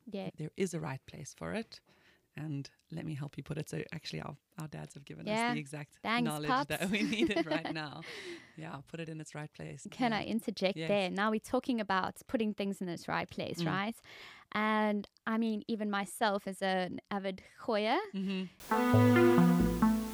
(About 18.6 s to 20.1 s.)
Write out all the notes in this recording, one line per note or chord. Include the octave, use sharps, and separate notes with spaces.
A3 B3
A2
F4
F3
A1
A3